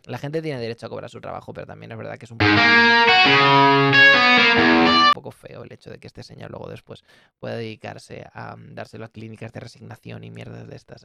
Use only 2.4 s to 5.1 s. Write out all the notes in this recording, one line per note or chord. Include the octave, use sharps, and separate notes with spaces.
G#2
A#3
F#4
C#3
C#5
B3
A#3
E2
D5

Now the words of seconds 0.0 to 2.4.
La gente tiene derecho a cobrar su trabajo, pero también es verdad que es un